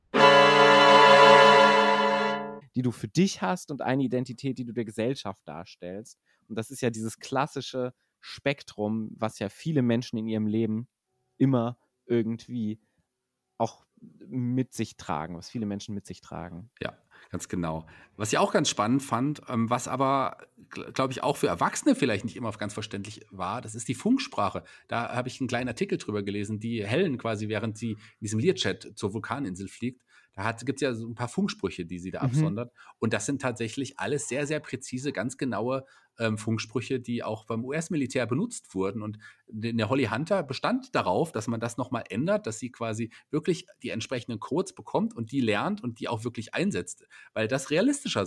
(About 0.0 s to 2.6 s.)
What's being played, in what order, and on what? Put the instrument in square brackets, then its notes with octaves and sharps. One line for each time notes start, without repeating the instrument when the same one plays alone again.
[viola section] D3 G#3 C#5 F5 A5 B5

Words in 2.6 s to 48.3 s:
die du für dich hast und eine Identität, die du der Gesellschaft darstellst. Und das ist ja dieses klassische Spektrum, was ja viele Menschen in ihrem Leben immer irgendwie auch mit sich tragen, was viele Menschen mit sich tragen. Ja, ganz genau. Was ich auch ganz spannend fand, ähm, was aber, glaube ich, auch für Erwachsene vielleicht nicht immer ganz verständlich war, das ist die Funksprache. Da habe ich einen kleinen Artikel drüber gelesen, die Helen quasi, während sie in diesem Learjet zur Vulkaninsel fliegt, da gibt es ja so ein paar Funksprüche, die sie da mhm. absondert. Und das sind tatsächlich alles sehr, sehr präzise, ganz genaue ähm, Funksprüche, die auch beim US-Militär benutzt wurden. Und der Holly Hunter bestand darauf, dass man das nochmal ändert, dass sie quasi wirklich die entsprechenden Codes bekommt und die lernt und die auch wirklich einsetzt, weil das realistischer